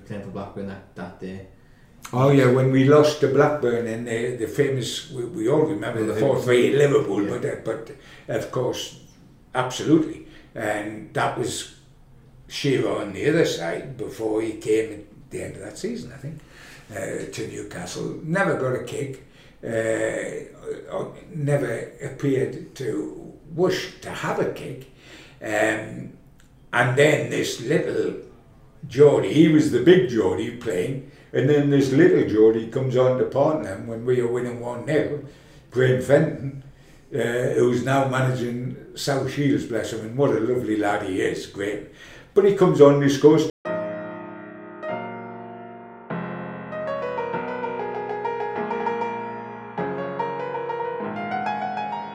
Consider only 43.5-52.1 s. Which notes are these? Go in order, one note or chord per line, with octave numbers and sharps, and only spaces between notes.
A#1 G#2 F3 D#5
D#5
A#1 A#2 F#3 F5
F1 F2 F3 G#3
D#5
C#5
B4
A#4
B1 B2 F#3 A#4
B4
A#4
G#4
G#4
G#4
A#4
G#4
A#1 A#2 G#3 G#4
A#4
G#4
A#4
A#4
F#1 F#2 C#3 F3 G#4
C#5
A#4
B4
A#4
A#4
A#4
B4
A#1 G#2 D#3 G#3
F5
F#5
G#5
F#5
G#5
A#5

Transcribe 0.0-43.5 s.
was playing for Blackburn that, that day. Oh yeah, when we lost to Blackburn and the, the famous, we, we all remember the four three at Liverpool, Yeah. but uh, but of course, absolutely, and that was Shearer on the other side before he came at the end of that season, I think, uh, to Newcastle. Never got a kick, uh, never appeared to wish to have a kick, um, and then this little Geordie, he was the big Geordie playing, and then this little Geordie comes on to partner him when we are winning 1 0. Graham Fenton, uh, who's now managing South Shields, bless him, and what a lovely lad he is, Graham. But he comes on and he scores